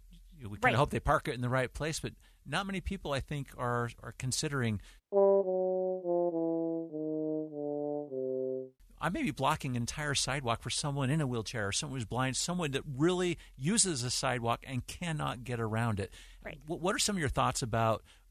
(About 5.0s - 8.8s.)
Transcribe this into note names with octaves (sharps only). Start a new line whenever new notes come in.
G3
F#3
F3
E3
D#3
D3
C3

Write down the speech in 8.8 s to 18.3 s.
I may be blocking an entire sidewalk for someone in a wheelchair or someone who's blind, someone that really uses a sidewalk and cannot get around it. Right. What, what are some of your thoughts about